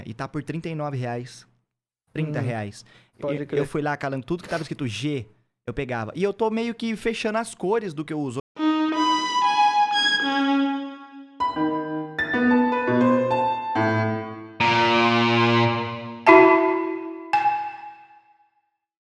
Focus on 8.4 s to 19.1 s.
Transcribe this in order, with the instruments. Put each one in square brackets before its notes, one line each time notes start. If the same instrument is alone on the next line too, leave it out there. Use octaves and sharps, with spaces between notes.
[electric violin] D#4
B5
G#5
G#6
C#4
[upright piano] B5
D#3
A6
B3
A5
B4
B2
C5
A5
A2
[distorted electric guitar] A#2
[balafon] E4 F#4 E5 A5
G#5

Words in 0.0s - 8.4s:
E tá por 39 reais. 30 Hum, reais. pode eu, crer. eu fui lá, Calango, tudo que tava escrito G, eu pegava. E eu tô meio que fechando as cores do que eu uso.